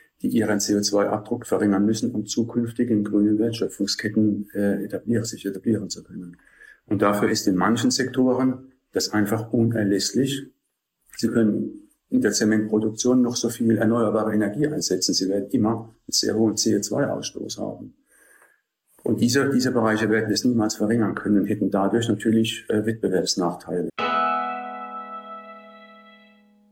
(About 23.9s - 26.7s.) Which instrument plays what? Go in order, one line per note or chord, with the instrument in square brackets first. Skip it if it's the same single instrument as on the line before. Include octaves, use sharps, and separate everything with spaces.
[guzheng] G#3 B3 [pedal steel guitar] E5